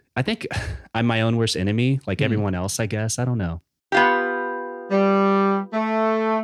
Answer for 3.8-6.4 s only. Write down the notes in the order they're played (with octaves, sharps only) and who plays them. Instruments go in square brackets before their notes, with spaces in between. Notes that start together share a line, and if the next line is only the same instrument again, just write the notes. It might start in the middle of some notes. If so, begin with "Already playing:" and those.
[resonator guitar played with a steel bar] B3 F4 G4
[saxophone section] G3
A3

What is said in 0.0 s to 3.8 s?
I think I'm my own worst enemy, like Mhm. everyone else, I guess. I don't know.